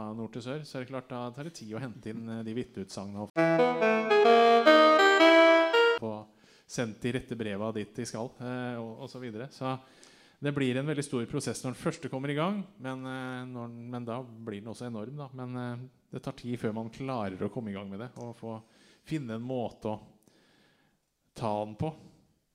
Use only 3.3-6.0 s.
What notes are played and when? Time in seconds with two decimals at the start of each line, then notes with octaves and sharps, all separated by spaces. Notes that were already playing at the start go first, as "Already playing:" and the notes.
3.37 E3
3.59 B3
3.81 A3
4.10 G#4
4.25 A#3
4.66 D#4
4.98 G4
5.20 E4
5.73 A#4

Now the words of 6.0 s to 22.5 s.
få sendt de rette breva dit de skal. Eh, og, og så, videre. så det blir en veldig stor prosess når den første kommer i gang. Men, eh, når, men da blir den også enorm. Da. Men det tar tid før man klarer å komme i gang med det. Og få finne en måte å ta den på.